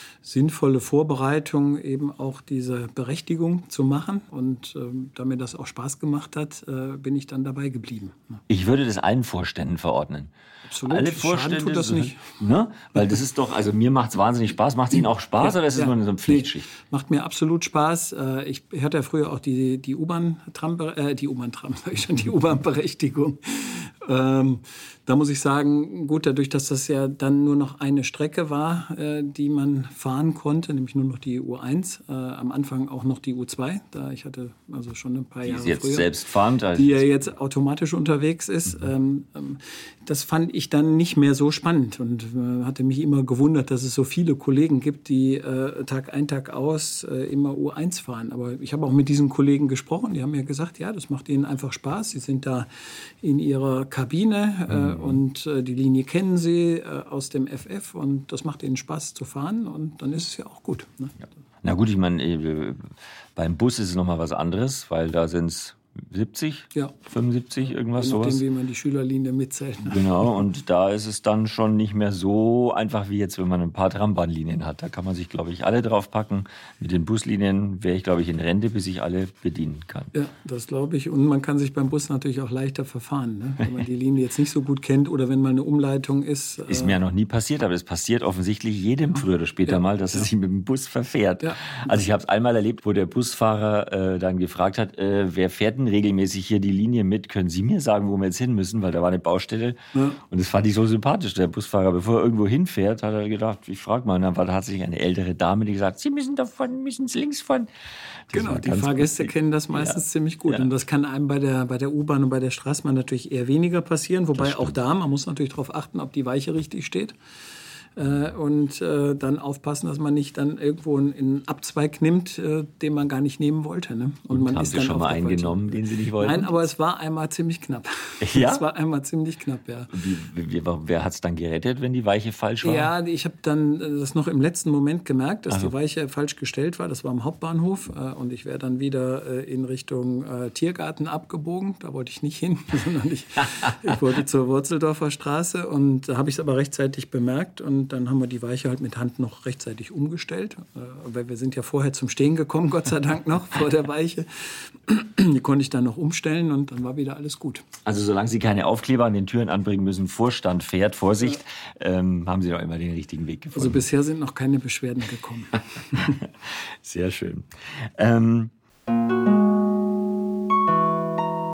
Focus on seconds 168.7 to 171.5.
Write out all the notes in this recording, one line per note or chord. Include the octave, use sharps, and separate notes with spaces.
A#2
F#4
G#3
C#6
E3
A#5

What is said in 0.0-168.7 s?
sinnvolle Vorbereitung, eben auch diese Berechtigung zu machen. Und äh, da mir das auch Spaß gemacht hat, äh, bin ich dann dabei geblieben. Ich würde das allen Vorständen verordnen. Absolut. Alle Vorstände tut das nicht. Ne? Weil das ist doch, also mir macht es wahnsinnig Spaß. Macht es Ihnen auch Spaß oder ist es ja. nur eine so eine Pflichtschicht? Nee, macht mir absolut Spaß. Äh, Ich hatte ja früher auch die, die U-Bahn-Tram, äh, die U-Bahn-Tram, sag ich schon, die U-Bahn-Berechtigung. Ähm, da muss ich sagen, gut, dadurch, dass das ja dann nur noch eine Strecke war, äh, die man fahren konnte, nämlich nur noch die U1, äh, am Anfang auch noch die U2, da ich hatte also schon ein paar Die Jahre ist jetzt früher selbst fahrend. Also die ja jetzt automatisch unterwegs ist. Ähm, ähm, das fand ich dann nicht mehr so spannend und äh, hatte mich immer gewundert, dass es so viele Kollegen gibt, die äh, Tag ein, Tag aus äh, immer U1 fahren. Aber ich habe auch mit diesen Kollegen gesprochen, die haben mir gesagt, ja, das macht ihnen einfach Spaß. Sie sind da in ihrer Kabine äh, und äh, die Linie kennen sie äh, aus dem FF und das macht ihnen Spaß zu fahren und dann ist es ja auch gut. Ne? Na gut, ich meine, äh, beim Bus ist es nochmal was anderes, weil da sind es 70, Ja. 75, irgendwas Je nachdem, sowas. wie man die Schülerlinie mitzählt. Genau, und da ist es dann schon nicht mehr so einfach wie jetzt, wenn man ein paar Trambahnlinien hat. Da kann man sich, glaube ich, alle draufpacken. Mit den Buslinien wäre ich, glaube ich, in Rente, bis ich alle bedienen kann. Ja, das glaube ich. Und man kann sich beim Bus natürlich auch leichter verfahren, ne? wenn man die Linie jetzt nicht so gut kennt oder wenn mal eine Umleitung ist. Ist mir ja noch nie passiert, aber es passiert offensichtlich jedem früher oder später Ja, mal, dass er sich mit dem Bus verfährt. Ja. Also ich habe es einmal erlebt, wo der Busfahrer äh, dann gefragt hat, äh, wer fährt denn regelmäßig hier die Linie mit? Können Sie mir sagen, wo wir jetzt hin müssen? Weil da war eine Baustelle. Ja. Und das fand ich so sympathisch. Der Busfahrer, bevor er irgendwo hinfährt, hat er gedacht, ich frage mal. Und dann war tatsächlich eine ältere Dame, die gesagt, Sie müssen davon, müssen links von. Das Genau, die Fahrgäste lustig. kennen das meistens Ja. ziemlich gut. Ja. Und das kann einem bei der, bei der U-Bahn und bei der Straßenbahn natürlich eher weniger passieren. Wobei auch da, man muss natürlich darauf achten, ob die Weiche richtig steht. Äh, und äh, dann aufpassen, dass man nicht dann irgendwo einen, Abzweig nimmt, äh, den man gar nicht nehmen wollte. Ne? Und, man haben ist Sie dann schon mal der einen falschen- genommen, den Sie nicht wollten? Nein, aber es war einmal ziemlich knapp. Ja? Es war einmal ziemlich knapp, ja. Wie, wie, wer hat es dann gerettet, wenn die Weiche falsch war? Ja, ich habe dann äh, das noch im letzten Moment gemerkt, dass Also. die Weiche falsch gestellt war. Das war am Hauptbahnhof äh, und ich wäre dann wieder äh, in Richtung Tiergarten abgebogen. Da wollte ich nicht hin, sondern ich, ich wollte zur Wurzeldorfer Straße und da habe ich es aber rechtzeitig bemerkt und dann haben wir die Weiche halt mit Hand noch rechtzeitig umgestellt, äh, weil wir sind ja vorher zum Stehen gekommen, Gott sei Dank noch vor der Weiche. Die konnte ich dann noch umstellen und dann war wieder alles gut. Also solange Sie keine Aufkleber an den Türen anbringen müssen, Vorstand fährt, Vorsicht, ähm, haben Sie doch immer den richtigen Weg gefunden. Also bisher sind noch keine Beschwerden gekommen. Sehr schön. Ähm,